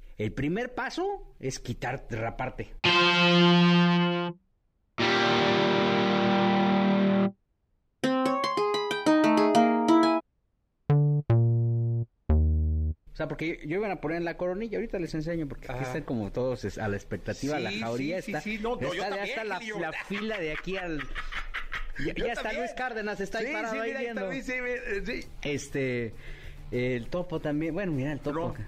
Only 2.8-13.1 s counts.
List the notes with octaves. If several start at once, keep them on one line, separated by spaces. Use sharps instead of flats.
F3 C5
A#2 G3
C4
C#5
C6
G#4
B5
G5
D#4
A3
G#4
A#3
E4
G#5
D3
A#2
D#2